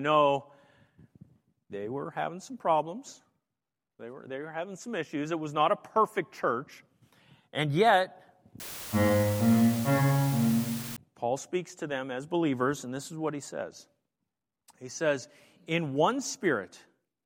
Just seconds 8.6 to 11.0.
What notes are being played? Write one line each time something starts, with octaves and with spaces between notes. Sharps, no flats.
G#2
A#2
C#3
A#2